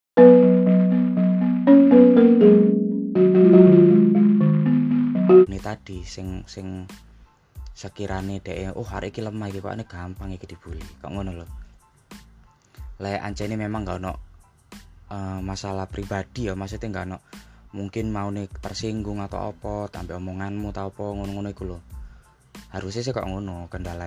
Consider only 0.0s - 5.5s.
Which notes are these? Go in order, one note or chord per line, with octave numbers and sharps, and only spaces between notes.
F#3 B3 B4
F#3
F#3
B3
F#3
B3
A#3 C#4 C#5
F#3 B3 B4
A#3 A#4
F#3 G#3 G#4
C#4
C#4
D#3 F#3 F#4
F#3 F#4
G#3 F4
F#3 F#4
D#3
F4
G#3
G#3
D#3
B3
B3
F#3
F#4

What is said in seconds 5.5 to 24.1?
ini tadi. Sing sing sekiranya DE oh hari ini lemah iki kok ini gampang iki dibully. Kok ngono loh le ini memang gak ono uh, masalah pribadi ya. Maksudnya gak ono mungkin mau nih tersinggung atau apa tambah omonganmu tau apa ngono-ngono iku lho. Harusnya sih kok ngono kendala